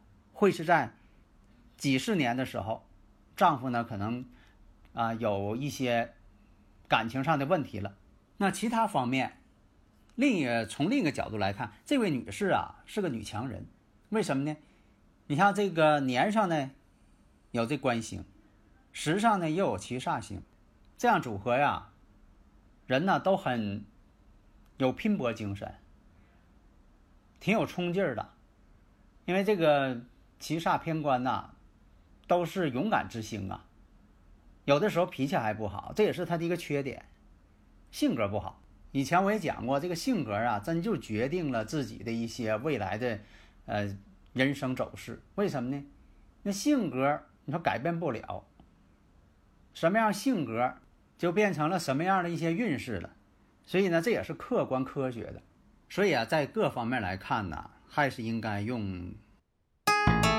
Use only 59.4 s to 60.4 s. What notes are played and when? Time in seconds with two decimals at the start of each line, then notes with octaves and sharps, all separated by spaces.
59.87 G#4
60.07 A1 A#2
60.23 A3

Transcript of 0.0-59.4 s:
会是在几十年的时候。丈夫呢，可能啊有一些感情上的问题了。那其他方面，另一从另一个角度来看，这位女士啊是个女强人。为什么呢？你像这个年上呢有这官星，时上呢又有七煞星，这样组合呀，人呢都很有拼搏精神，挺有冲劲儿的。因为这个七煞偏官呐。都是勇敢之星啊，有的时候脾气还不好，这也是他的一个缺点，性格不好。以前我也讲过，这个性格啊，真就决定了自己的一些未来的呃人生走势。为什么呢？那性格你说改变不了，什么样性格就变成了什么样的一些运势了。所以呢，这也是客观科学的。所以啊，在各方面来看呢，还是应该用